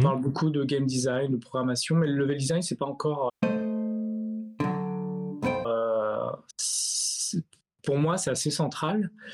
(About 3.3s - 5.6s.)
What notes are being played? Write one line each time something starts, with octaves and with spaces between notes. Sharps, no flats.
A3 C5 D#5
D3 F#3
B1 F2 B3 C5 G5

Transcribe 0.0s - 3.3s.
parle beaucoup de game design, de programmation, mais le level design, c'est pas encore.